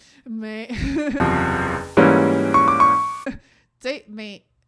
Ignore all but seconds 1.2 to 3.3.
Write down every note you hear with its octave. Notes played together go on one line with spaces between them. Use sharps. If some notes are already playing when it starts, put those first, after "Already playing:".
Already playing: F#1 E2 C3 F3
G#2 E3 G3 A#3 C#4
C#6
D6
C#6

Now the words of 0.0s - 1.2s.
Mais,